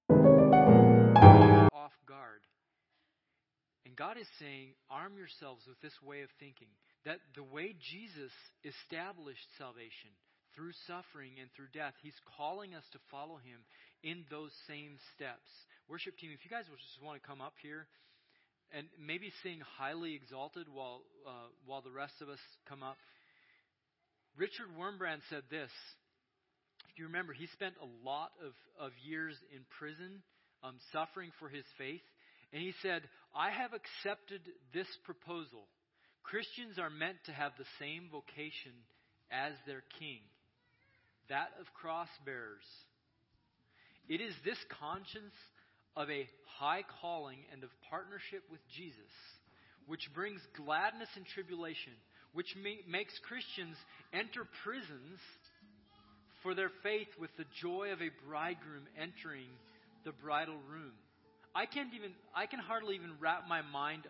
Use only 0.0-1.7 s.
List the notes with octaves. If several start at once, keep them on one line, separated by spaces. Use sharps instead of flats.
C3 D#3 G#3 C4 B4
C#5
D5
F#5
A#2 F3 G#3 B3
G#5
G#2 E3 G3 G5
G#5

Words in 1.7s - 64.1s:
off guard. And God is saying, arm yourselves with this way of thinking. That the way Jesus established salvation through suffering and through death, He's calling us to follow Him in those same steps. Worship team, if you guys just want to come up here and maybe sing highly exalted while, uh, while the rest of us come up. Richard Wurmbrand said this if you remember, he spent a lot of, of years in prison um, suffering for his faith. And he said, I have accepted this proposal Christians are meant to have the same vocation as their king, that of cross bearers. It is this conscience of a high calling and of partnership with Jesus which brings gladness in tribulation, which ma- makes Christians enter prisons for their faith with the joy of a bridegroom entering the bridal room. I can't even I can hardly even wrap my mind